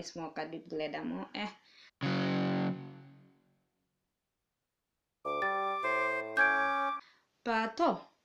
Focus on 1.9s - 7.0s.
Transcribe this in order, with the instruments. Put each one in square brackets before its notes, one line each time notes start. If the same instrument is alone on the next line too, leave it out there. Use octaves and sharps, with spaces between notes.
[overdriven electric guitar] C#3 F#3
[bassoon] D2 [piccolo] D6
[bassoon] G3 [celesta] A6
[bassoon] A2 [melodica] C5
[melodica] C#4 [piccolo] D6 [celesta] G6 G#6 D7